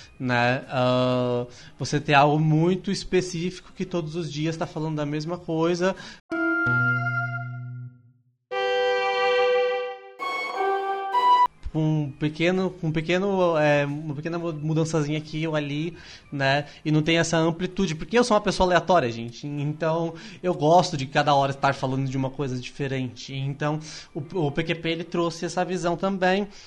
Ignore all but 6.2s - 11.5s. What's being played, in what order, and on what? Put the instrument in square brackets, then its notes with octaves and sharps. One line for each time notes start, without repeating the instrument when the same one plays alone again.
[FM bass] E4 [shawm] F5
[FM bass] B2
[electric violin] G4 [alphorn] B4
[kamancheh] C#6
G4
B5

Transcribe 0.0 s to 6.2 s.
né? Uh, você ter algo muito específico que todos os dias está falando da mesma coisa,